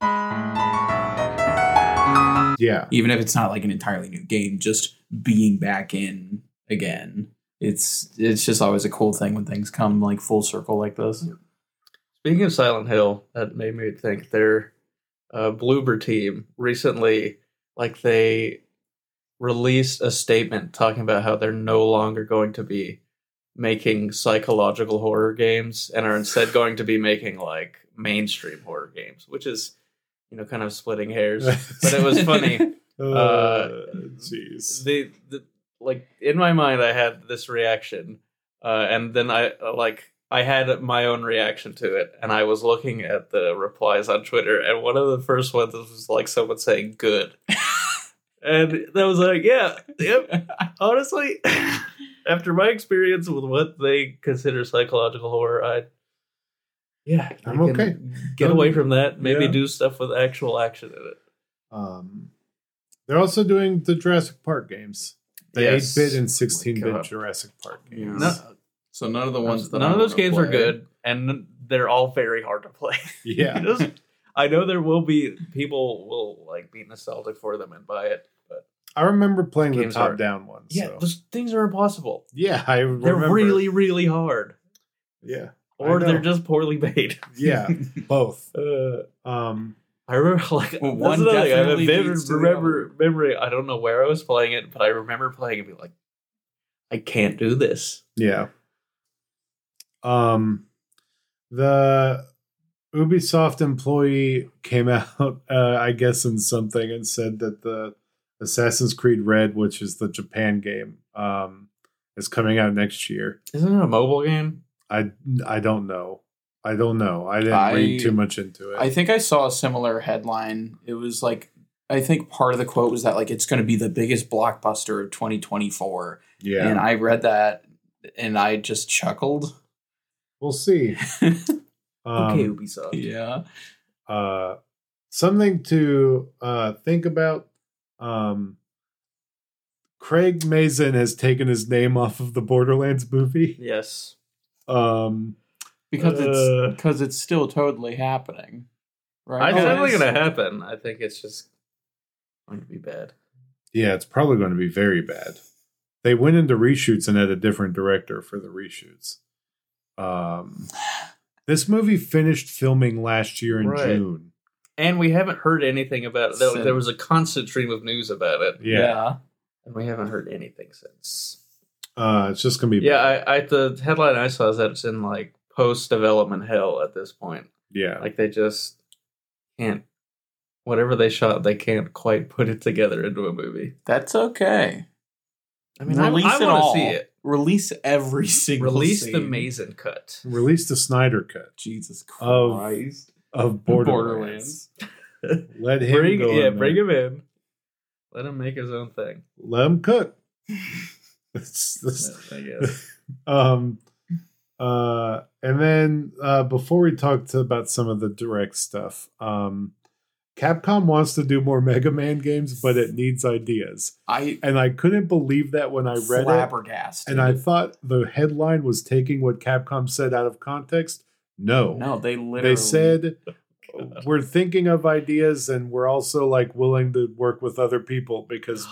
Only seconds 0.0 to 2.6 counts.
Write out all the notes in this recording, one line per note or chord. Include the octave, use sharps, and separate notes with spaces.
G#3 B5
A2
A5
G#3 B5
C#6
B1 E5
E1 D#5
E5
D#2
F#5
E1 G#5
C#6
C#3
D#6
C#3 E6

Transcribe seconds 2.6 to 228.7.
yeah Even if it's not like an entirely new game, just being back in again. It's it's just always a cool thing when things come like full circle like this. Speaking of Silent Hill, that made me think their uh, Bloober team recently, like they released a statement talking about how they're no longer going to be making psychological horror games and are instead going to be making like mainstream horror games, which is you know kind of splitting hairs. But it was funny. uh jeez the, the like in my mind i had this reaction uh and then i uh, like i had my own reaction to it and i was looking at the replies on twitter and one of the first ones was like someone saying good and that was like yeah yep honestly after my experience with what they consider psychological horror i yeah I I'm can okay. get away from that maybe Yeah. do stuff with actual action in it Um, they're also doing the Jurassic Park games, the Yes. 8-bit and 16-bit God. Jurassic Park games. No. so none of the ones that none I of those wanna games are good and they're all very hard to play Yeah, Just- i know there will be people will like be nostalgic for them and buy it but I remember playing the Games are- top-down ones. yeah so. those things are impossible yeah, I they're really really hard yeah, or they're just poorly made yeah, both. uh, Um, i remember like Well, one another thing. i have a vivid leads to the remember memory i don't know where i was playing it but i remember playing it and be like i can't do this yeah. Um, the Ubisoft employee came out, uh, I guess, in something and said that the Assassin's Creed Red, which is the Japan game, um, is coming out next year. isn't it a mobile game I I don't know. I don't know. I didn't I- read too much into it. I think I saw a similar headline. It was like I think part of the quote was that like it's going to be the biggest blockbuster of 2024. yeah, And I read that and I just chuckled. we'll see. Um, okay ubisoft yeah. uh, something to uh, think about. Um, Craig Mazin has taken his name off of the Borderlands movie. yes Um, Because Uh. it's because it's still totally happening. Right. It's definitely it's- going to happen. I think it's just going to be bad. yeah, it's probably going to be very bad. They went into reshoots and had a different director for the reshoots. Um, this movie finished filming last year in Right. June. And we haven't heard anything about it. There, Since- there was a constant stream of news about it, Yeah, yeah. and we haven't heard anything since. Uh, it's just going to be Yeah. I, I the headline I saw is that it's in like post development hell at this point. yeah. Like they just can't. Whatever they shot, they can't quite put it together into a movie. That's okay. I mean, I, Release I it want all. to see it. Release every single Release the scene. Mazin cut. Release the Snyder cut Jesus Of Christ. Of Borderlands. Borderlands. Let him Bring go. yeah, bring there. him in. Let him make his own thing. Let him cook. It's- this- I guess. um uh and then uh before we talk to, about some of the direct stuff um capcom wants to do more mega man games but it needs ideas I and i couldn't believe that when i read it flabbergasted. and i thought the headline was taking what capcom said out of context no no, they literally they said we're thinking of ideas and we're also like willing to work with other people because